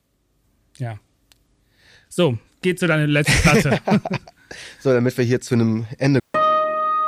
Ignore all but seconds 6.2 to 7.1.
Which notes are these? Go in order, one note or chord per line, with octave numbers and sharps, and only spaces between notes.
D#5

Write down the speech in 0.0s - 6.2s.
ja. So, geht zu deiner letzten Platte. so, damit wir hier zu einem Ende